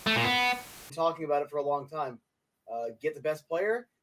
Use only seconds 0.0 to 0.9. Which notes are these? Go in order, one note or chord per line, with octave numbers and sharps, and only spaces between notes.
A3
A#2
B3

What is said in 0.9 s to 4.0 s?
talking about it for a long time. Uh, get the best player.